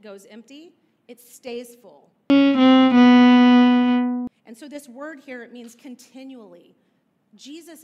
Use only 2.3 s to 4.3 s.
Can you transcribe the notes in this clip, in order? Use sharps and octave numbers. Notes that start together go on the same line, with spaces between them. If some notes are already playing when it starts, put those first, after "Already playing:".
Already playing: C#4
C4
B3